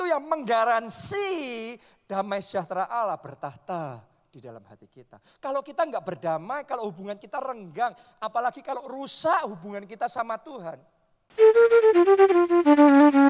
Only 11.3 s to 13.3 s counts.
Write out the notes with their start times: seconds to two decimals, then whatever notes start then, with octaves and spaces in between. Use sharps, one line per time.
11.39 A4
11.54 A#4
11.70 A#4
11.82 A4
11.94 F4
12.06 G4
12.18 G4
12.29 G4
12.33 F4
12.49 F4
12.65 D4
12.77 D4
12.88 C#4
13.00 D4
13.12 C#4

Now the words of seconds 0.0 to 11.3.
yang menggaransi damai sejahtera Allah bertahta di dalam hati kita. Kalau kita nggak berdamai, kalau hubungan kita renggang, apalagi kalau rusak hubungan kita sama Tuhan,